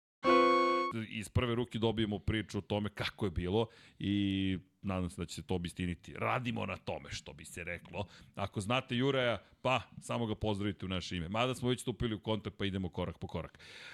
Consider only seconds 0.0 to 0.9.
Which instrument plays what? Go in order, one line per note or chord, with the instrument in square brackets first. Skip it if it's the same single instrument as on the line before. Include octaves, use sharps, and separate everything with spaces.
[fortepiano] C4 F4 B4 [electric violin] C#6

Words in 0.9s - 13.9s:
iz prve ruke dobijemo priču o tome kako je bilo i nadam se da će se to obistiniti. Radimo na tome, što bi se reklo. Ako znate Juraja, pa samo ga pozdravite u naše ime. Mada smo već stupili u kontakt, pa idemo korak po korak.